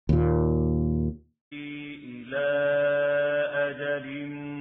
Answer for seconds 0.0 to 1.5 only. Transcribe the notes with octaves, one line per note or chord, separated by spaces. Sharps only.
D#2 A#2